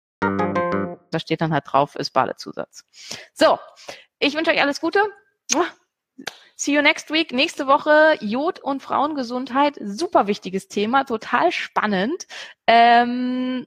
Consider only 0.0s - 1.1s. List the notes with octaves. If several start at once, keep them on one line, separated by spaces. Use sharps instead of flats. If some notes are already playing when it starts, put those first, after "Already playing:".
G2 A#4
F3 G#4
F3 C5
G2